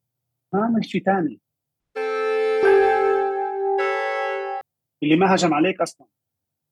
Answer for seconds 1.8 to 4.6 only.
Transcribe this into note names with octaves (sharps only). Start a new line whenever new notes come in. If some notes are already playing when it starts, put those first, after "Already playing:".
C4 A4
G4 G5 G#5
A4 B4 C#5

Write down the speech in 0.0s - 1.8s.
ما عمل شيء ثاني